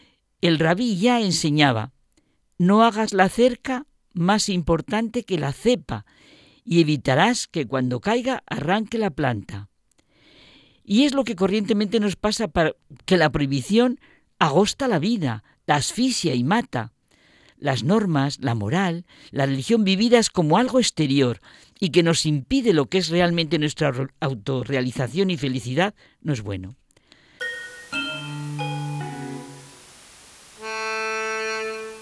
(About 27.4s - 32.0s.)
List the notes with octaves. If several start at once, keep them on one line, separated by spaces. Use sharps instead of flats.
B4 F#6 A#6
C#4 D#4 F6 E7 G7
D3
B4 G#5
C#3 B3 F#4
A3